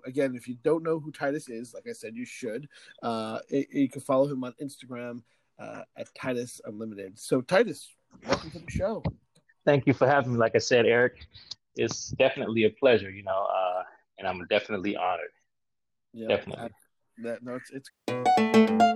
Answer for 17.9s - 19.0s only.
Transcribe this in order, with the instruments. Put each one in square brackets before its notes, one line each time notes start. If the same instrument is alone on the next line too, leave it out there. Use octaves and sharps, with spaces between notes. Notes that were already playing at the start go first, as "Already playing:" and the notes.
[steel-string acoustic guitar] B2
F#5
A3
A3
G2
F5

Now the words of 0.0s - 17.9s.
again, if you don't know who Titus is, like I said, you should. Uh, it, you can follow him on Instagram uh, at Titus Unlimited. So, Titus, welcome to the show. Thank you for having me. Like I said, Eric, it's definitely a pleasure, you know, uh, and I'm definitely honored. Yeah, definitely. I, that, no, it's, it's